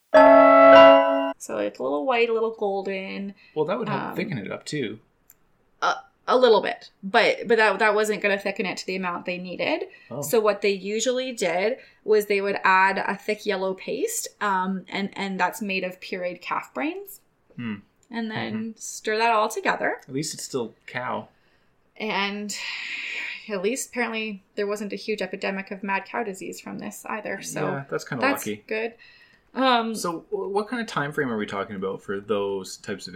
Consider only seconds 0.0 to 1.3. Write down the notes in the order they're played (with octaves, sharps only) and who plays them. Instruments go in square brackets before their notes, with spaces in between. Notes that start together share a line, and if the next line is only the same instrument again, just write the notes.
[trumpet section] C#4 E5 [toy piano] D#5 A5
[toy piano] C#5 B5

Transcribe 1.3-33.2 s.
So it's a little white, a little golden, Well, that would help Um, thicken it up too. A little bit, but but that that wasn't going to thicken it to the amount they needed. Oh. So what they usually did was they would add a thick yellow paste, um, and and that's made of pureed calf brains, Hmm. and then stir that all together. At least it's still cow. And at least apparently there wasn't a huge epidemic of mad cow disease from this either. So yeah, that's kind of that's lucky. good. Um, So, what kind of time frame are we talking about for those types of